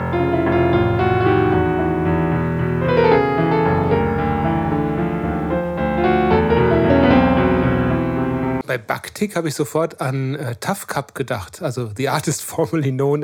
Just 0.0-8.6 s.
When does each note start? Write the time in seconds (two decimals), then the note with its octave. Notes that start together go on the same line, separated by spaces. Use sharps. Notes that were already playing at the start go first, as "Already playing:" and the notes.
Already playing: F1
0.13 F4
0.19 C#3
0.32 E4
0.46 F1
0.52 F4
0.72 A1 F4
0.98 A1 F#4
1.21 F#4
1.26 D#3 G4
1.52 E2 F#4
1.78 E3
2.05 E2
2.32 B2
2.59 B2
2.81 C5
2.85 B2 B4
2.97 A#4
3.04 A4
3.11 C#3 G#4
3.38 E3
3.51 A4
3.65 F#1
3.91 D2 A#4
4.18 D2
4.44 E3
4.71 D3
4.98 F3
5.23 D#2
5.50 F3 C5
5.77 D2 C5
5.98 F4
6.04 D2 F#4
6.30 E2 A4
6.50 A#4
6.57 B2
6.70 E4
6.84 E2
6.90 C#4
7.03 B3
7.10 B1 C4
7.37 B2
7.62 B2
7.90 E3
8.16 C3
8.43 C3